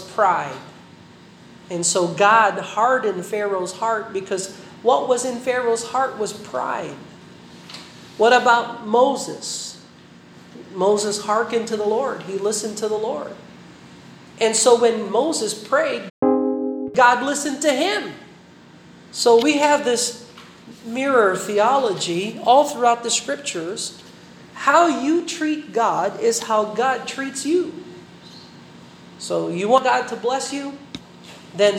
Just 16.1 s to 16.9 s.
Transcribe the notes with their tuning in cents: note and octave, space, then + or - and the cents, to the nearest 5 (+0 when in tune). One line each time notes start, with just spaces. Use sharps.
C4 +0 D#4 -40 G#4 -20